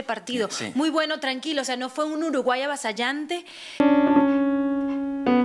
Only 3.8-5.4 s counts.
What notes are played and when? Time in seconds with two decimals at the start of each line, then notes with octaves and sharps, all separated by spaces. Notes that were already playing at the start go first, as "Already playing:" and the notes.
Already playing: C#4 D4
4.07 D4
4.16 C#4
5.26 B3